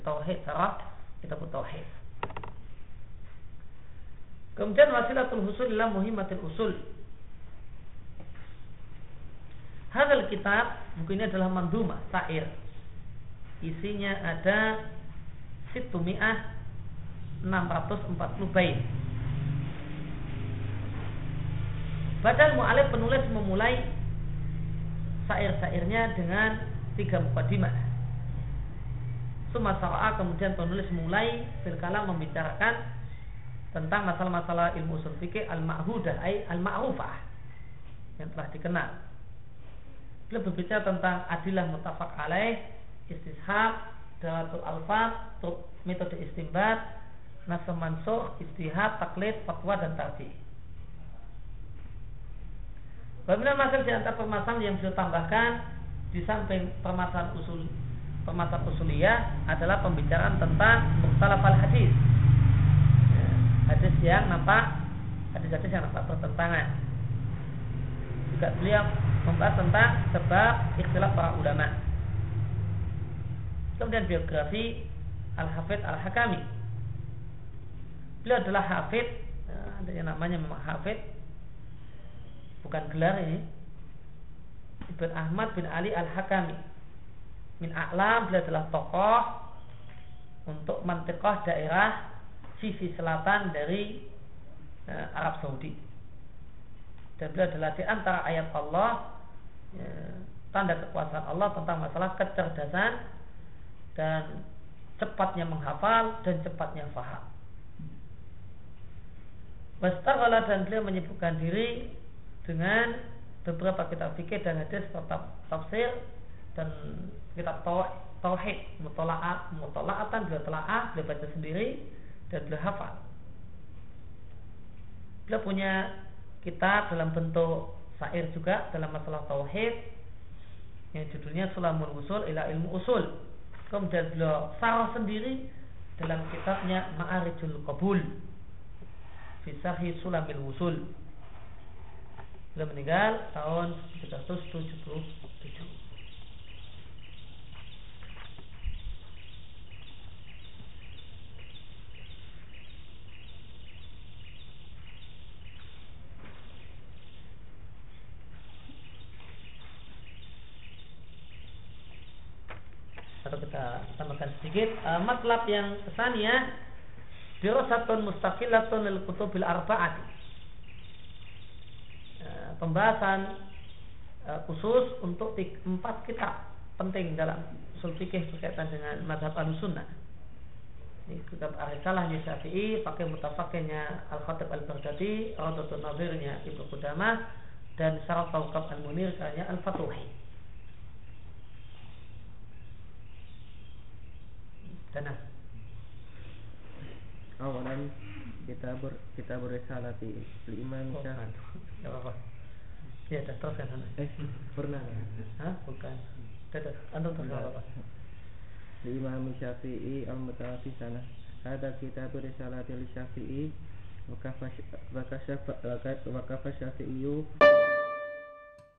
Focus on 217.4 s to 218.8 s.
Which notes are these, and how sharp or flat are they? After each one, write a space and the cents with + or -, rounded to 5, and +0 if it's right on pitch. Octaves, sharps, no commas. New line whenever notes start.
D5 +5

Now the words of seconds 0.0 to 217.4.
Tauhid, Sarah kitab Tauhid. Kemudian wasilatul husul ila muhimmatil usul Hadal kitab buku ini adalah manduma sair. Isinya ada situmi'ah 640 bait. Padahal mu'alif penulis memulai sair-sairnya dengan tiga mukadimah. Sumasara'a kemudian penulis mulai berkala membicarakan tentang masalah-masalah ilmu usul fikih al-ma'hudah ay al-ma'rufah yang telah dikenal Beliau berbicara tentang adilah mutafak alaih, istishab, dalatul alfaz, metode istimbat, mansuh, istihad, taklid, fatwa dan tarjih. Bagaimana masalah di antara permasalahan yang beliau tambahkan di samping permasalahan usul permasalahan usuliyah adalah pembicaraan tentang mukhtalaf al hadis. Ya, hadis yang nampak hadis-hadis yang nampak bertentangan. Juga beliau membahas tentang sebab ikhtilaf para ulama. Kemudian biografi Al-Hafidh Al-Hakami. Beliau adalah hafid, ada yang namanya memang hafid, bukan gelar ini. Ibn Ahmad bin Ali Al-Hakami. Min A'lam beliau adalah tokoh untuk mantiqah daerah sisi selatan dari uh, Arab Saudi. Dan beliau adalah di antara ayat Allah ya, tanda kekuasaan Allah tentang masalah kecerdasan dan cepatnya menghafal dan cepatnya faham. Wastaghala dan beliau menyibukkan diri dengan beberapa kitab fikih dan hadis serta tafsir dan kitab tauhid mutolaat mutolaatan beliau telaah beliau baca sendiri dan beliau hafal. Beliau punya kitab dalam bentuk syair juga dalam masalah tauhid yang judulnya Sulamul Usul ila Ilmu Usul. Kemudian beliau sarah sendiri dalam kitabnya Ma'arijul Qabul Fisahi Sulamil Usul Beliau meninggal tahun 377. atau kita tambahkan sedikit uh, matlab yang kesannya dirosatun mustaqilatun lil kutubil arba'ati uh, pembahasan uh, khusus untuk empat kitab penting dalam usul fikih berkaitan dengan madhab al-sunnah. Ini kitab Arisalahnya Syafi'i pakai mutafakirnya Al-Khatib Al-Baghdadi Radatun Nazirnya Ibnu Qudamah dan Syarat Tawqab Al-Munir karya Al-Fatuhi. Tanah. Awalan kita ber kita berisalati Imam oh, Syafi'i. Tidak apa-apa. Ya, dah teruskan sana. Eh, pernah. Hah? Bukan. Tidak, antum terus apa-apa. Imam Syafi'i al-Mutawafi sana. Ada kita berisalati Syafi'i wakafa Syafi'i